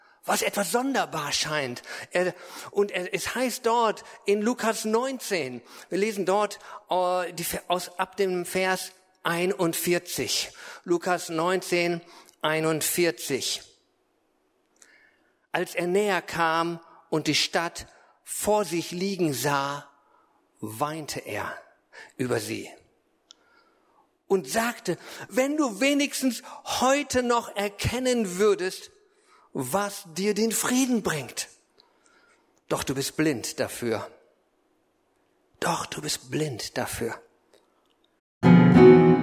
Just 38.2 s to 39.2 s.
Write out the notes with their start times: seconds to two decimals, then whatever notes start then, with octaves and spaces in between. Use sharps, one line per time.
38.43 B2 D3 F3 B3 C4 G#4
38.74 E3 B3 C4 D#4 F#4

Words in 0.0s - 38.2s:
was etwas sonderbar scheint. und es heißt dort in Lukas 19, wir lesen dort äh, aus, ab dem Vers 41. Lukas 19, 41. Als er näher kam und die Stadt vor sich liegen sah, weinte er über sie und sagte, wenn du wenigstens heute noch erkennen würdest, was dir den Frieden bringt. Doch du bist blind dafür. Doch du bist blind dafür.